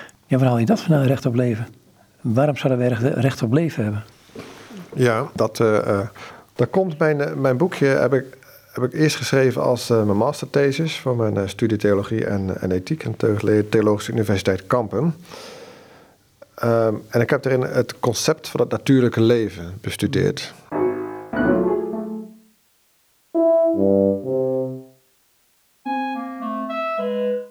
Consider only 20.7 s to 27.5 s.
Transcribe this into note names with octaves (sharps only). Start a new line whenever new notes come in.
G#1 D#4 F#4
D2 B2 E4 F#6
A#2 F#3 A3 F4
A3 G#4
A3
E4
G2
C3
C4 G#5
A#3
A3
E5
G#3 B4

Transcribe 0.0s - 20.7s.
Ja, waar haal je dat vandaan, recht op leven? Waarom zouden wij recht op leven hebben? Ja, dat, uh, dat komt. Mijn, mijn boekje heb ik, heb ik eerst geschreven als mijn masterthesis voor mijn studie theologie en, en ethiek aan de Theologische Universiteit Kampen. Um, en ik heb erin het concept van het natuurlijke leven bestudeerd.